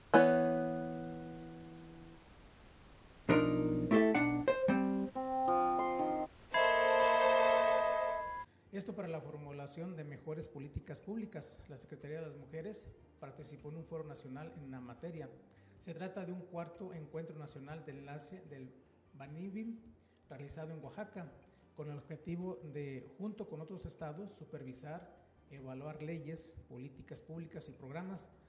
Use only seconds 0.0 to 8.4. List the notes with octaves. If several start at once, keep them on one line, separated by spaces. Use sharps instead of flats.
E3 B3 C#5
B1 F3 D4 D#4 A#4
A3 E4 G4 A4 E5
B1 D4 F#5
C5
G3 C4
C4
F3
C6
D#3
A#3 A4 C5 D#5 E5 B5 G#6 C7
B5